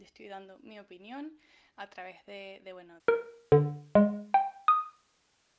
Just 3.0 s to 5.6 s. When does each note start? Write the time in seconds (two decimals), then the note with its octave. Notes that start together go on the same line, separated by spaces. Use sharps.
3.08 A#4
3.52 D3
3.95 G#3
4.34 G5
4.68 D#6